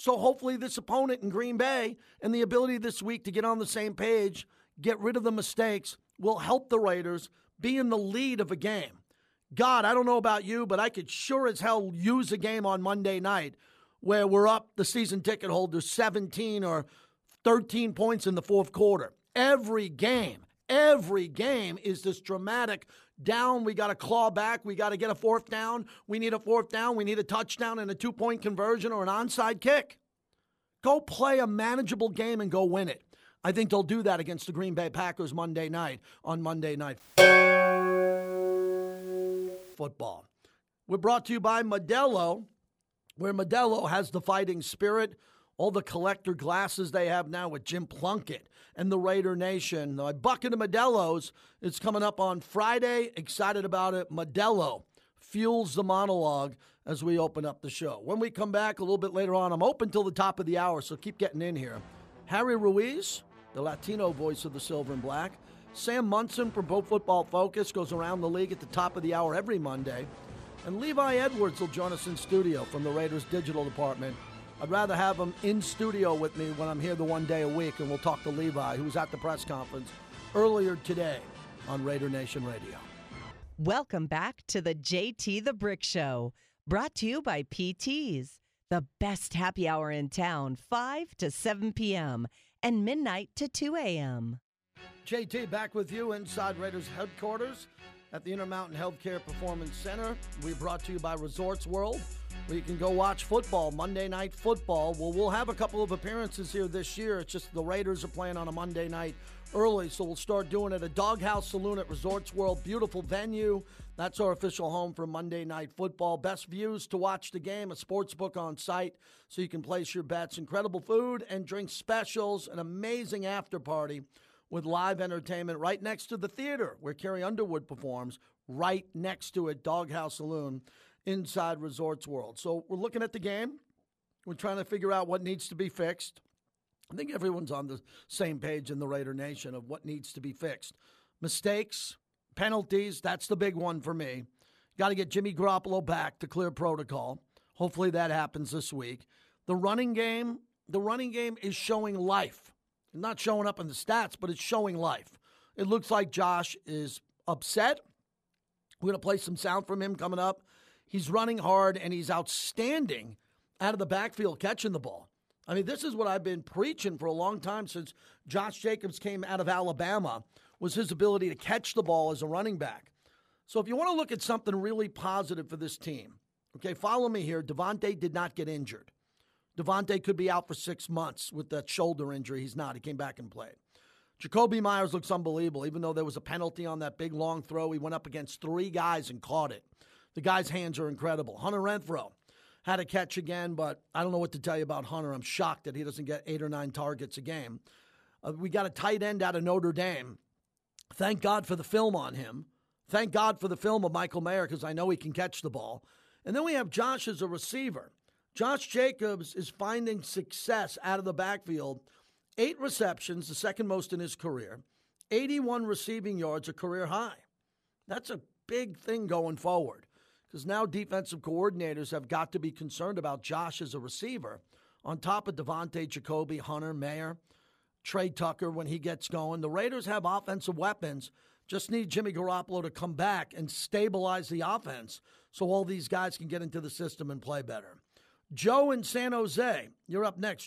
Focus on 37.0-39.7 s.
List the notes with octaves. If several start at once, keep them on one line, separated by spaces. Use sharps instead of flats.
F#3 C#5 G5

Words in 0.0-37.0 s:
So hopefully, this opponent in Green Bay and the ability this week to get on the same page, get rid of the mistakes, will help the Raiders be in the lead of a game. God, I don't know about you, but I could sure as hell use a game on Monday night where we're up the season ticket holders 17 or 13 points in the fourth quarter. Every game, every game is this dramatic down. We got to claw back. We got to get a fourth down. We need a fourth down. We need a touchdown and a two point conversion or an onside kick. Go play a manageable game and go win it. I think they'll do that against the Green Bay Packers Monday night on Monday Night